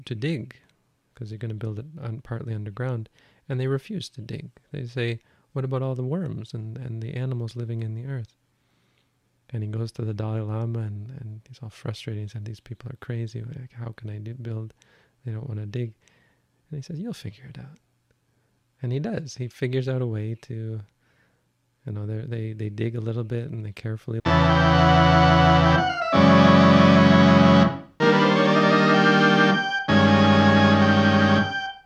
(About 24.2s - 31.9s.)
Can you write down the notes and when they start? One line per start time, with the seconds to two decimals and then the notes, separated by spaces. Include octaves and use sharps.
24.25 E2 C#3 E3 A5
24.49 G5
24.73 F#5
25.66 G5
25.78 F#5
25.89 F5
26.02 E5
26.12 F#2 C#3 E3 G#3 C#4 D5
28.00 D#3 G3 A#3 D4 A#4
28.13 B4
28.24 C5
28.35 C#5
28.48 D5
28.55 D#5
28.63 D5
28.70 D#5
28.94 G5
29.88 G2 D#3 G#3 C#4 G#5
30.82 G5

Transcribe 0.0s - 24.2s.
to dig, because they're going to build it on, partly underground, and they refuse to dig. They say, "What about all the worms and and the animals living in the earth?" And he goes to the Dalai Lama, and and he's all frustrated. He said, "These people are crazy. Like, how can I do, build? They don't want to dig." And he says, "You'll figure it out." And he does. He figures out a way to, you know, they they dig a little bit and they carefully